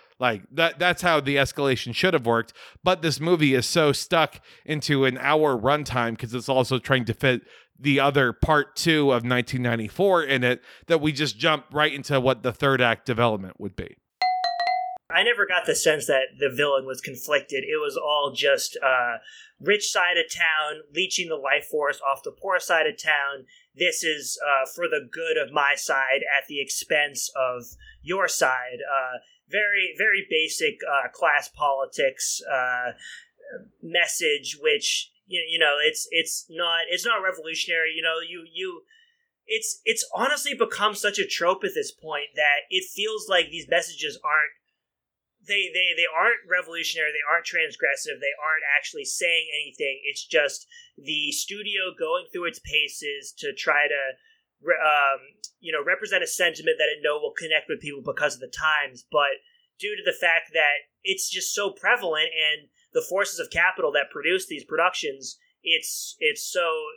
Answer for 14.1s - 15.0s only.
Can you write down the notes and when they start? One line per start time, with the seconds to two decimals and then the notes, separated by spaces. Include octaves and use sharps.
14.22 F#5
14.44 F5
14.60 F5
14.67 F#5